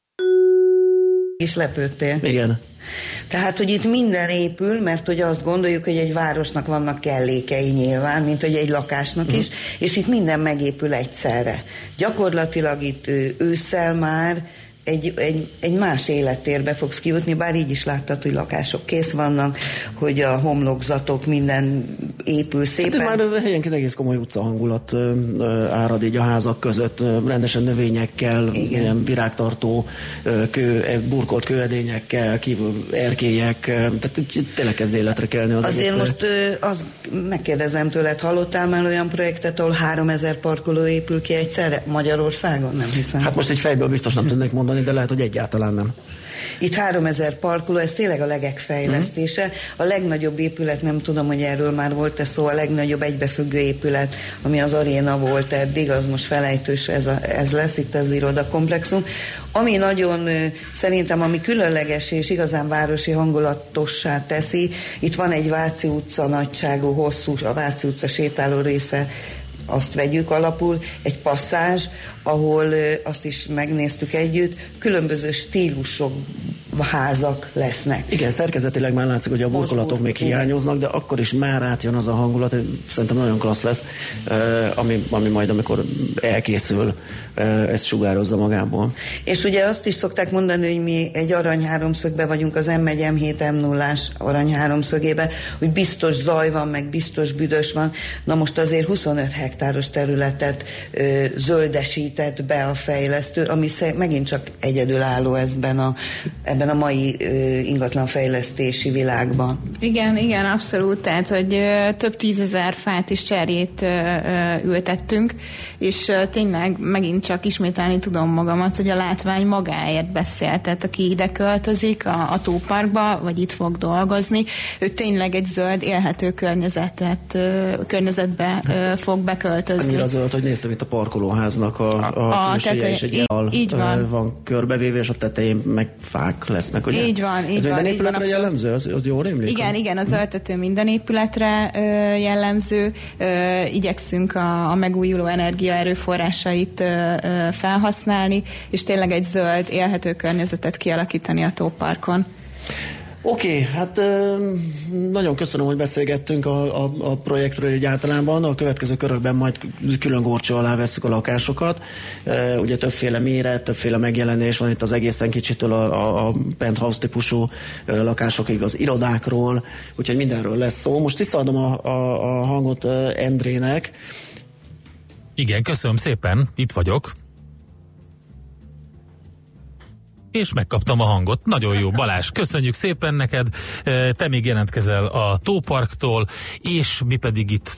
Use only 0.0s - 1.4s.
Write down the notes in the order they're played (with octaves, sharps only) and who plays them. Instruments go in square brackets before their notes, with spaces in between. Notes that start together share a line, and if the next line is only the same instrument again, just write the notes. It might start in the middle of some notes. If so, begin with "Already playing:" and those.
[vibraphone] F#4